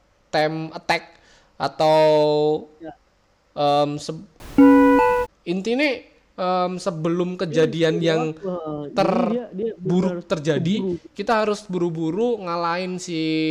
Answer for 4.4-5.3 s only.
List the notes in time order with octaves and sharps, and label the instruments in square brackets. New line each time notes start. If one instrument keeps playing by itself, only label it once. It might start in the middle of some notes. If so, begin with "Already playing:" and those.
[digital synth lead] C#4 [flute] B4
[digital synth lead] A5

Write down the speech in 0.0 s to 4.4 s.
time attack atau Ya. em, se-